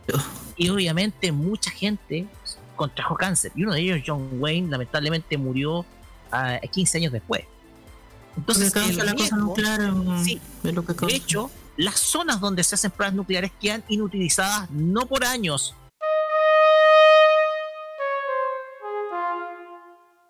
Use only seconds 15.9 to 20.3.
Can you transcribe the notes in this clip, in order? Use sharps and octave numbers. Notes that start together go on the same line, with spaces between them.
D#5
D#5
C#5
C5
G#4
F4